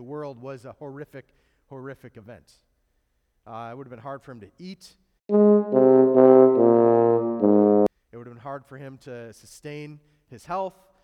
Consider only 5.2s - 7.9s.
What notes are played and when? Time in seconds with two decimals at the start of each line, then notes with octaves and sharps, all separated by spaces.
5.31 G#3
5.73 C3
6.15 C3
6.57 A#2
7.42 G#2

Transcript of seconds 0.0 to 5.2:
world was a horrific, horrific event. Uh, it would have been hard for him to eat.